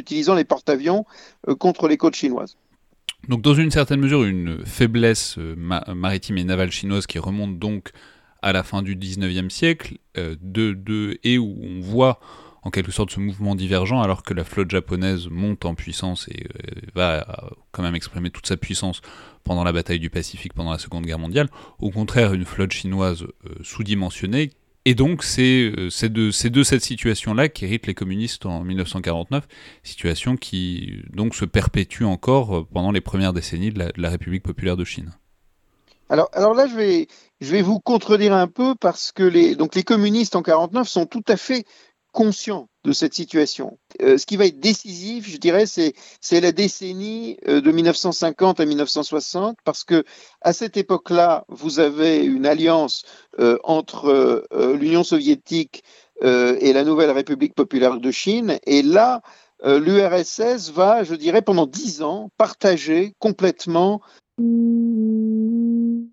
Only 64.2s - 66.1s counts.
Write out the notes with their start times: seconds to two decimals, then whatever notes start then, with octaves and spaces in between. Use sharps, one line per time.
64.39 A#3
64.94 A3
65.50 A#3